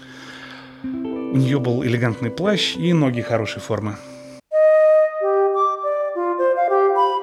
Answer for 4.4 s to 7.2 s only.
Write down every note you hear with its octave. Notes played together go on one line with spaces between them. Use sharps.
D#5
G4
D6
D5
F4
C5
F5
G4
B5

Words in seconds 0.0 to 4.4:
У нее был элегантный плащ и ноги хорошей формы.